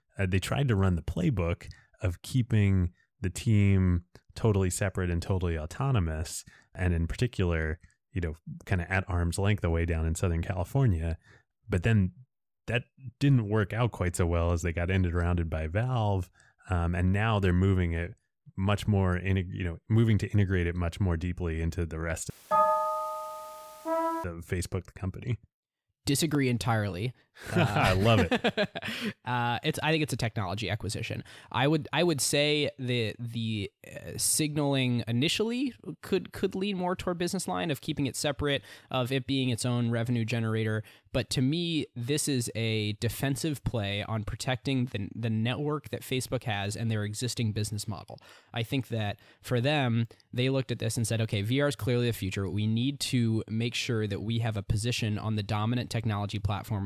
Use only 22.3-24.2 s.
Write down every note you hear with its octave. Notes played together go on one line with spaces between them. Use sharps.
D#5 A5 D#6
E4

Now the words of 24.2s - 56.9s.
of Facebook, the company disagree entirely. Uh, I love it. uh, it's I think it's a technology acquisition. I would I would say the the uh, signaling initially could could lean more toward business line of keeping it separate, of it being its own revenue generator. But to me, this is a defensive play on protecting the the network that Facebook has and their existing business model. I think that for them, they looked at this and said, okay, VR is clearly the future. We need to make sure that we have a position on the dominant technology platform